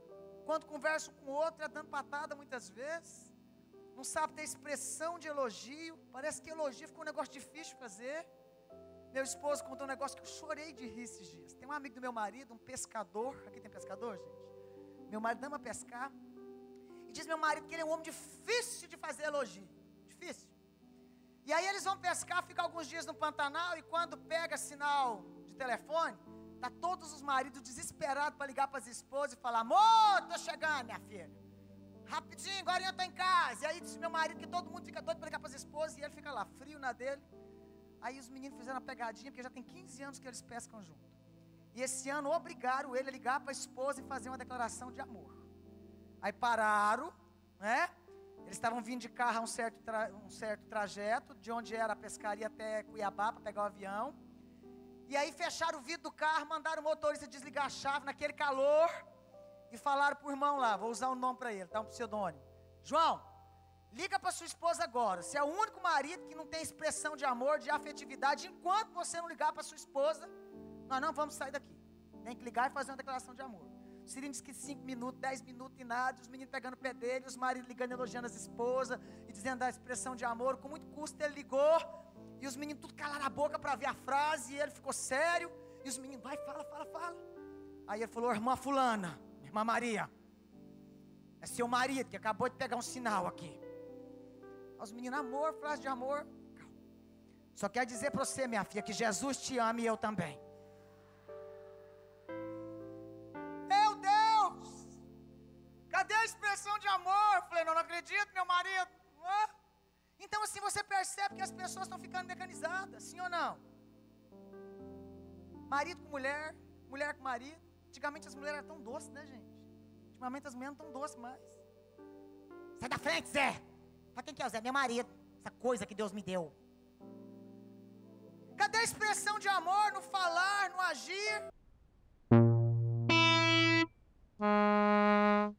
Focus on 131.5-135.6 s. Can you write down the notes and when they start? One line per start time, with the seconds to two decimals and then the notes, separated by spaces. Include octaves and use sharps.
132.31 A#2
133.10 E4
134.41 G#3